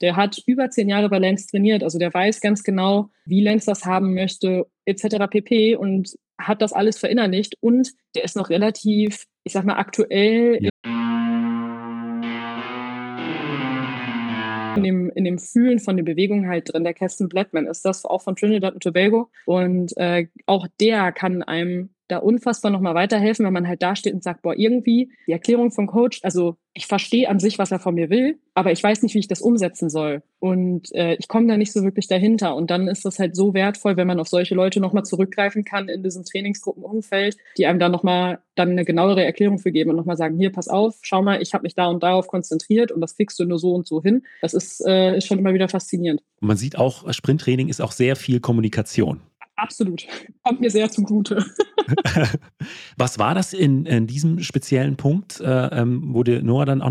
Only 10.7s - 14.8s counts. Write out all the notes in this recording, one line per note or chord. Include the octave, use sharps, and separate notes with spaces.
A#2
A#2
B2
E3
D#3
D3
C#3
C3
B2
B2
A#2
A2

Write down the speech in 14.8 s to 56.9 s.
in, dem, in dem Fühlen von den Bewegungen halt drin. Der Keston Blackman ist das auch von Trinidad und Tobago und äh, auch der kann einem da unfassbar nochmal weiterhelfen, wenn man halt da steht und sagt, boah, irgendwie die Erklärung vom Coach, also ich verstehe an sich, was er von mir will, aber ich weiß nicht, wie ich das umsetzen soll. Und äh, ich komme da nicht so wirklich dahinter. Und dann ist das halt so wertvoll, wenn man auf solche Leute nochmal zurückgreifen kann in diesem Trainingsgruppenumfeld, die einem da nochmal dann eine genauere Erklärung für geben und nochmal sagen, hier, pass auf, schau mal, ich habe mich da und darauf konzentriert und das kriegst du nur so und so hin. Das ist, äh, ist schon immer wieder faszinierend. Man sieht auch, Sprinttraining ist auch sehr viel Kommunikation. Absolut. Kommt mir sehr zugute. Was war das in, in diesem speziellen Punkt, äh, ähm, wo dir Noah dann auch